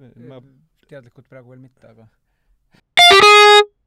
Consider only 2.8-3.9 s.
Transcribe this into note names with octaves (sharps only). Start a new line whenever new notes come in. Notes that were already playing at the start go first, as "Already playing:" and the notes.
F5
G4
G#4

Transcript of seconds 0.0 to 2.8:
ma teadlikult praegu veel mitte, aga,